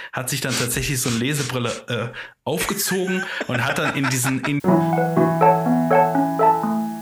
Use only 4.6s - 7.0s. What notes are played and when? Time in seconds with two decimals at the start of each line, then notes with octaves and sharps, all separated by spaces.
4.64 F#3
4.68 E3 E4
4.93 B4 F#5
5.17 E3 F#4
5.41 A4 C#5 F#5 A5
5.66 B3
5.91 A4 C#5 F#5 A5
6.15 C#4
6.39 A4 E5 A5
6.63 A3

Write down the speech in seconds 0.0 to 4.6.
hat sich dann tatsächlich so eine Lesebrille äh, aufgezogen und hat dann in diesen in